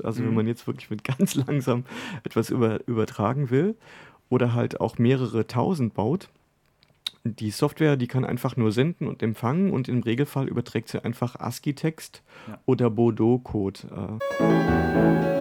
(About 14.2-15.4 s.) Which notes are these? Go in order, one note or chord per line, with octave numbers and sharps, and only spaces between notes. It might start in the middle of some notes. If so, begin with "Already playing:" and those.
Already playing: C#5
C#5
C#3 E3 A3 C#4
G4
E2 F#4
C#3 E3 A3 C#4
C#4